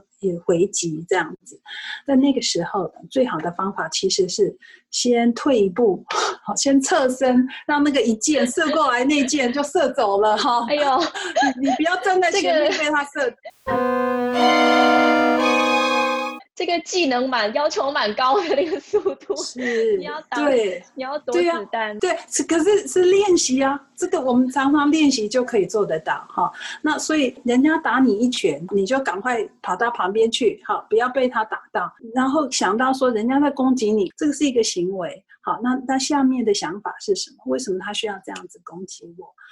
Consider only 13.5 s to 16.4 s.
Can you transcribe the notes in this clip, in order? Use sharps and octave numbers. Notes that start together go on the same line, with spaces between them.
B3 C5
D#4 D5 F5 F#5 C6
C5 G#5 C#6 D#6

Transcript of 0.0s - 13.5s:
也回击这样子。在那个时候，最好的方法其实是。先退一步，好，先侧身，让那个一箭射过来，那箭就射走了哈。哎呦，你你不要站在前面被他射。